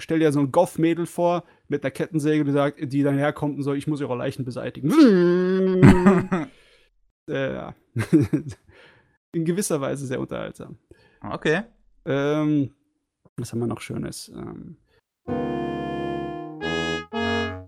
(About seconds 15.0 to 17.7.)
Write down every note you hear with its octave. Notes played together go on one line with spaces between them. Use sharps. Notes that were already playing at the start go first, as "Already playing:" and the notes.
C#2 D#3 B3 F4
E2 G#4
F#2 A#3 G#4